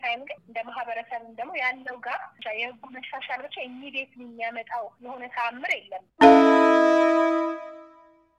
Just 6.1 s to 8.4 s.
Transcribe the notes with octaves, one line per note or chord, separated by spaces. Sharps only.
C#4 E4 A4 D#5 F5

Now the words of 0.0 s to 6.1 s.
at same time ግን እንደ ማህበረሰብም ደግሞ ያለው ጋር የህጉ መሻሻል ብቻ immediate የሚያመጣው የሆነ ተአምር የለም።